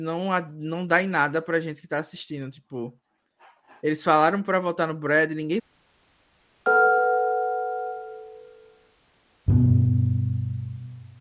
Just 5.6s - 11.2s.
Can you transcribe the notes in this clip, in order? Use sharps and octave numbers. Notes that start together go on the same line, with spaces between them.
A4 B4 F#5 F6
G2 B2 B3